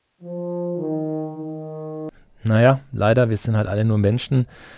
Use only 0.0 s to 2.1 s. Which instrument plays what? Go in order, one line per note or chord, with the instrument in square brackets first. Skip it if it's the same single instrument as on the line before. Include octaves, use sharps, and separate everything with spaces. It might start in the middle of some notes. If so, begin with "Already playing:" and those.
[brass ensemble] F3
D#3
D#3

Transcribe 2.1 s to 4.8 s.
Naja, leider, wir sind halt alle nur Menschen